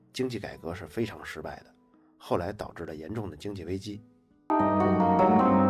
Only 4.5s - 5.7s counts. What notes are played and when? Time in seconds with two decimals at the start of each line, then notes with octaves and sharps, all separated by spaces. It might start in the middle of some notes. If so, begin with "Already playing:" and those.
Already playing: A3 D#4 G4
4.59 G2 D#5
4.80 F#4
4.85 G2
4.90 F#2
5.00 A#3
5.19 G2 F#3
5.29 A2
5.39 G2 C4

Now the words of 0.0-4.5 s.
经济改革是非常失败的，后来导致了严重的经济危机。